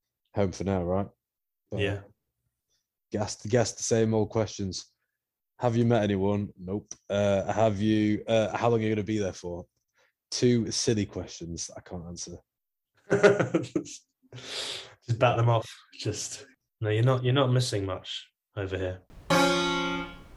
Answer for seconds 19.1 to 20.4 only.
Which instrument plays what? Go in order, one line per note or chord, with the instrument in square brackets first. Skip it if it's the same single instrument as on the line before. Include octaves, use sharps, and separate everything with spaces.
[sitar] F3 C#4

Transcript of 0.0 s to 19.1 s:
home for now, right? But Yeah. Guess the same old questions. Have you met anyone? Nope. Uh, have you? Uh, how long are you going to be there for? Two silly questions I can't answer. just bat them off. Just no, you're not. You're not missing much over here.